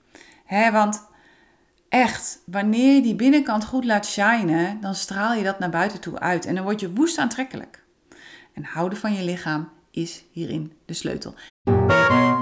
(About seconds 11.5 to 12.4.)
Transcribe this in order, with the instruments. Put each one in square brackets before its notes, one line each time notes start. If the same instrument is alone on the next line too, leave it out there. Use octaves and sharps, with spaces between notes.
[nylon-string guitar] F#2 A#2 G4
[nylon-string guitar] E3 [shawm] A#4 [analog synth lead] C#5
[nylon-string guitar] B2 [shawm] C6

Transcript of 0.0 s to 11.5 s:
Hè, want echt, wanneer je die binnenkant goed laat shinen, dan straal je dat naar buiten toe uit. En dan word je woest aantrekkelijk. En houden van je lichaam is hierin de sleutel.